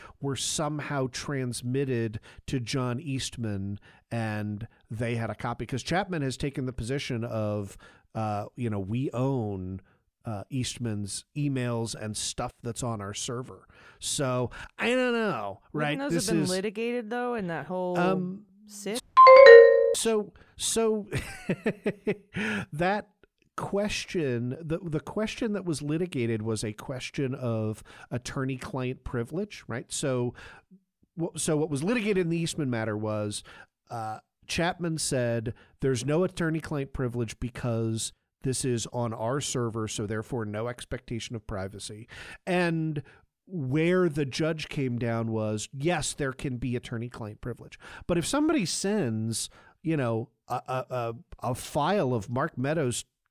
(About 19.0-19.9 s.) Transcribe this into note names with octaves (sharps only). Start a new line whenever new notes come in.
C6
C5
C#5
A#4